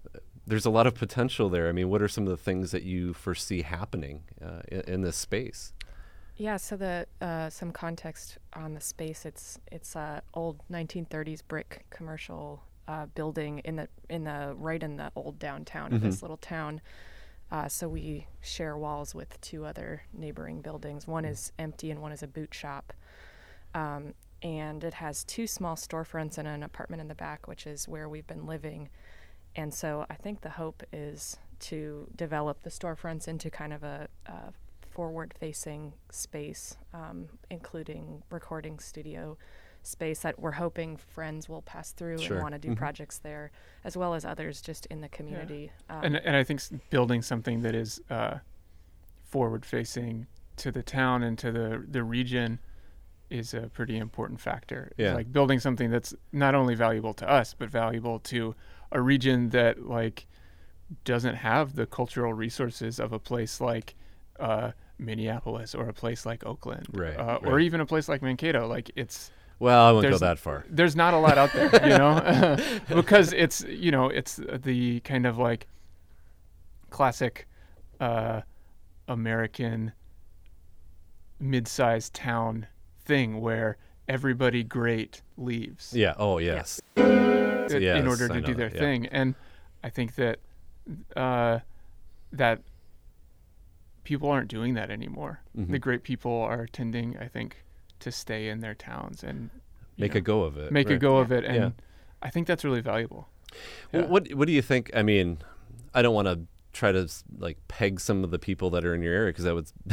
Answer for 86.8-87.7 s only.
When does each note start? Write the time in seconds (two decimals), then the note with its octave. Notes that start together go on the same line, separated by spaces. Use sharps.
86.97 G#3 B3 C4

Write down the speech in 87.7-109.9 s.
i- yes, in order to do their that, yeah. thing, and I think that uh, that people aren't doing that anymore. Mhm. The great people are tending, I think, to stay in their towns and Make know, a go of it. make a right. go of it, and Yeah. I think that's really valuable. Well, Yeah. what What do you think? I mean, I don't want to try to like peg some of the people that are in your area because that would